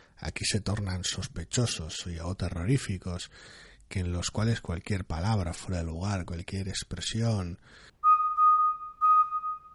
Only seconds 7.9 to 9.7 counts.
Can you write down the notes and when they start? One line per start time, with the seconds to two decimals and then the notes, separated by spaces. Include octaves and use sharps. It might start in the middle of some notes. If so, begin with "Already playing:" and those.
8.04 D#6
8.36 D#6
9.01 D#6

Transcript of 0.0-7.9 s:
aquí se tornan sospechosos o terroríficos, que en los cuales cualquier palabra fuera de lugar, cualquier expresión